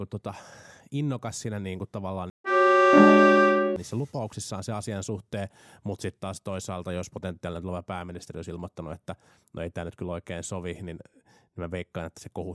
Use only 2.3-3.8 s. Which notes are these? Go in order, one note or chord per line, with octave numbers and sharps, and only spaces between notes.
F#4 G4 C#5
G#3 D4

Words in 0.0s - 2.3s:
kuin tota, innokas siinä niin kuin tavallaan